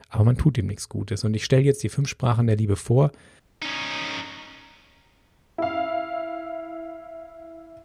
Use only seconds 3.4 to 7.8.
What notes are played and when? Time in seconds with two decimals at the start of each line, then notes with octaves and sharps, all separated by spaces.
3.62 C#4 D#4
5.58 E4 F5